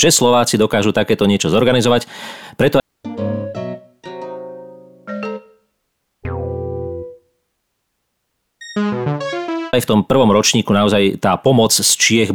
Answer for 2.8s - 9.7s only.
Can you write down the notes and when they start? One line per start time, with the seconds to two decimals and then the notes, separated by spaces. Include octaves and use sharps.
3.05 A#3 D4
3.17 G#2 C#3 C#5
3.55 B2 F#3 D#5 E5
4.04 C3 F#3 A#5
4.21 D#4
5.08 G#3 C5 D5
5.23 A4 C5 A#5
6.25 F2 B2 G4 B4
8.61 A#6
8.76 G#3
8.92 B2
9.06 D3
9.20 C#5
9.33 F4
9.48 E4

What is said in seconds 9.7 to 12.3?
aj v tom prvom ročníku naozaj tá pomoc z Čiech